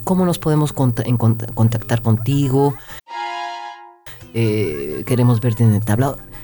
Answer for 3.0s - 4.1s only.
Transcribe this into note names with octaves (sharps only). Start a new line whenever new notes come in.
F4 F5 G#5 A#5 B5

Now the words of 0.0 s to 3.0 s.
¿Cómo nos podemos contactar contigo?